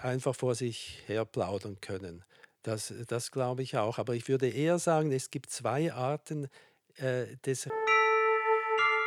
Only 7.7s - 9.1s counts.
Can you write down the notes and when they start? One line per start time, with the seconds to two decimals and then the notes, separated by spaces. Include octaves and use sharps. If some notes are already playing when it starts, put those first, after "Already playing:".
Already playing: A4
7.87 E6 B6 D7 F7
8.78 D6 F6 C7 F7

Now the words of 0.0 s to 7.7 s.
einfach vor sich her plaudern können. Das, das glaube ich auch. Aber ich würde eher sagen, es gibt zwei Arten äh, des